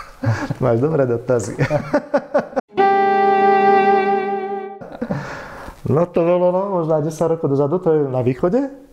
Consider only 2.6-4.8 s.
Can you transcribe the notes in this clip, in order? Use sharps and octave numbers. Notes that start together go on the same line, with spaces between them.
G#3 G4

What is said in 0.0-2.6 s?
máš dobré dotazy.